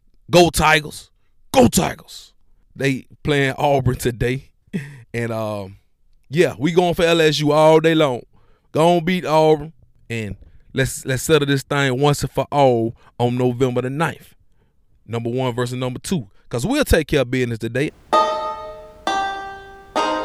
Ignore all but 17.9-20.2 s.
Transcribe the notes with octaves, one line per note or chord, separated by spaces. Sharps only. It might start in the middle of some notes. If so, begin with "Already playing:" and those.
A4 D#5
G4
D4 D#4 G#4 A#4 C5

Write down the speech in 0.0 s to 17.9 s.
go Tigers, go Tigers. They playing Auburn today, and um, yeah, we going for LSU all day long. Gonna beat Auburn, and let's let's settle this thing once and for all on November the 9th. Number one versus number two, cause we'll take care of business today.